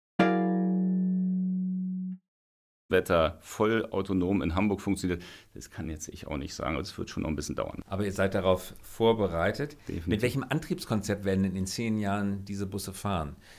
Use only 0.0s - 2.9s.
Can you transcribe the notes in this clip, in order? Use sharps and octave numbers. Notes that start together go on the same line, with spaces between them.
F#3 E4 G#4 A#4 D5 F5